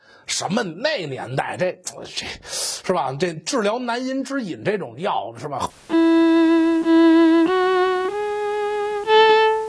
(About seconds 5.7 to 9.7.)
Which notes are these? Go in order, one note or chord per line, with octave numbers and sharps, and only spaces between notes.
E4
E4
F#4
G#4
A4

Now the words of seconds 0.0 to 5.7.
什么那年代这这是吧？这治疗难言之隐这种药是吧？